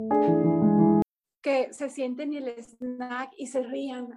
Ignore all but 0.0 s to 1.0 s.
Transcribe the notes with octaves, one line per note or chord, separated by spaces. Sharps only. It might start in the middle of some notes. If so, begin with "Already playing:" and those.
Already playing: A3
D4 G#4
E3
E3
G#3
E3